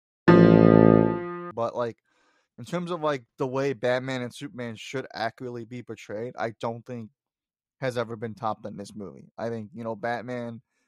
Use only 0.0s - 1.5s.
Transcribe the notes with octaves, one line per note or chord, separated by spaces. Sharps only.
A1 F3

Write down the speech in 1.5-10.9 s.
But like in terms of like the way Batman and Superman should accurately be portrayed, I don't think has ever been topped in this movie. I think, you know, Batman